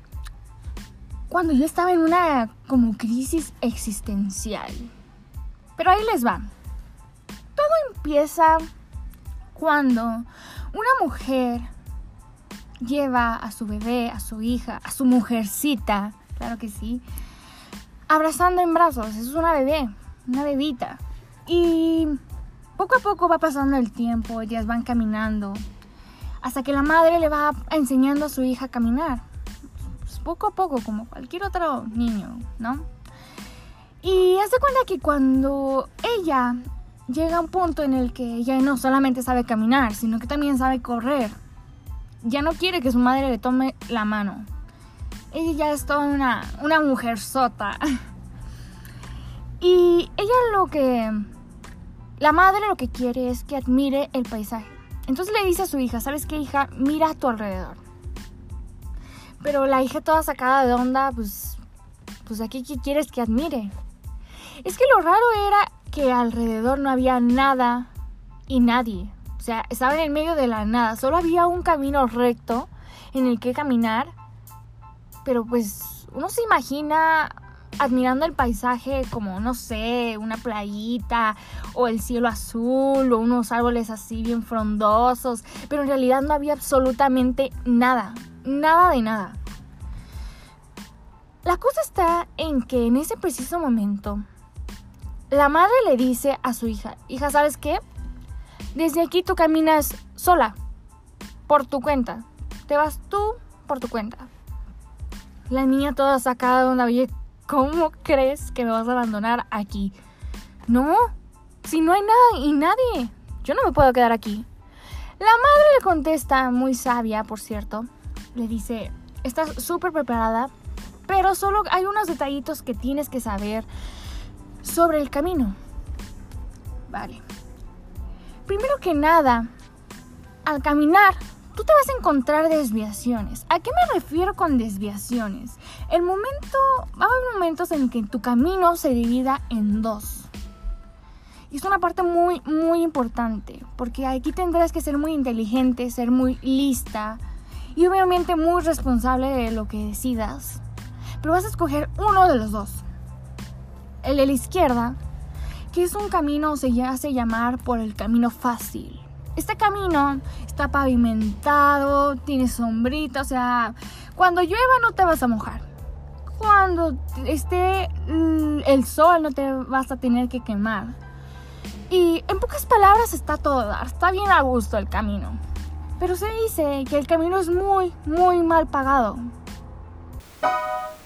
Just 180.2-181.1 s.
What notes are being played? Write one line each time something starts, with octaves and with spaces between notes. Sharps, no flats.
D#5 F#5 B5 D#6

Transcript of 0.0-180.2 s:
cuando yo estaba en una como crisis existencial. Pero ahí les va. Todo empieza cuando una mujer lleva a su bebé, a su hija, a su mujercita, claro que sí, abrazando en brazos. Es una bebé, una bebita. Y poco a poco va pasando el tiempo, ellas van caminando, hasta que la madre le va enseñando a su hija a caminar. Pues, poco a poco, como cualquier otro niño, ¿no? Y hace cuenta que cuando ella llega a un punto en el que ella no solamente sabe caminar, sino que también sabe correr, ya no quiere que su madre le tome la mano. Ella ya es toda una, una mujer sota. Y ella lo que... La madre lo que quiere es que admire el paisaje. Entonces le dice a su hija, ¿sabes qué hija? Mira a tu alrededor. Pero la hija toda sacada de onda, pues, pues aquí qué quieres que admire. Es que lo raro era que alrededor no había nada y nadie. O sea, estaba en el medio de la nada. Solo había un camino recto en el que caminar. Pero pues uno se imagina admirando el paisaje como, no sé, una playita o el cielo azul o unos árboles así bien frondosos, pero en realidad no había absolutamente nada, nada de nada. La cosa está en que en ese preciso momento, la madre le dice a su hija, hija, ¿sabes qué? Desde aquí tú caminas sola, por tu cuenta. Te vas tú por tu cuenta. La niña toda sacada de una billeta ¿cómo crees que me vas a abandonar aquí? No, si no hay nada y nadie, yo no me puedo quedar aquí. La madre le contesta, muy sabia, por cierto, le dice, estás súper preparada, pero solo hay unos detallitos que tienes que saber sobre el camino. Vale. Primero que nada, al caminar tú te vas a encontrar desviaciones. ¿A qué me refiero con desviaciones? El momento, va a haber momentos en que tu camino se divida en dos. Y es una parte muy, muy importante, porque aquí tendrás que ser muy inteligente, ser muy lista y obviamente muy responsable de lo que decidas. Pero vas a escoger uno de los dos. El de la izquierda, que es un camino, se hace llamar por el camino fácil. Este camino está pavimentado, tiene sombrita, o sea, cuando llueva no te vas a mojar. Cuando esté el sol no te vas a tener que quemar. Y en pocas palabras está todo, está bien a gusto el camino. Pero se dice que el camino es muy, muy mal pagado.